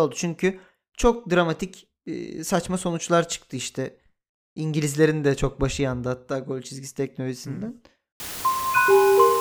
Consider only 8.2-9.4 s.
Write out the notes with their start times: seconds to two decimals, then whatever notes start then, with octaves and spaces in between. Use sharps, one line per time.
8.45 C6
8.74 B5 C6 F#6 D#7
8.88 G4 G#5
9.17 A#4 C6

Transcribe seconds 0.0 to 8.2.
oldu. Çünkü çok dramatik e, saçma sonuçlar çıktı işte. İngilizlerin de çok başı yandı hatta gol çizgisi teknolojisinden.